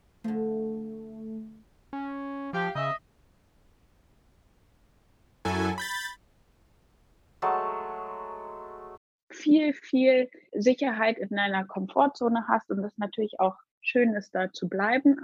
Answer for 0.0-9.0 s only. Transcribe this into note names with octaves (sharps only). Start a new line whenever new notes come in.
D3 F3 A3
C#4
F3 G4 F5
C#3 D#5 E5
F#2 F#3 E4 A4 G#5
B5 G6 A6
F#3 G#3 A3 A5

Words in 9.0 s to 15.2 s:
viel, viel Sicherheit in deiner Komfortzone hast und das natürlich auch schön ist, da zu bleiben.